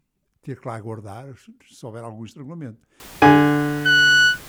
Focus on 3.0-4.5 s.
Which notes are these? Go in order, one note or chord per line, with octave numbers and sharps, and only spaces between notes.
D3 G#5
F#6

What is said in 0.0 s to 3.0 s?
ter que lá aguardar se houver algum estrangulamento.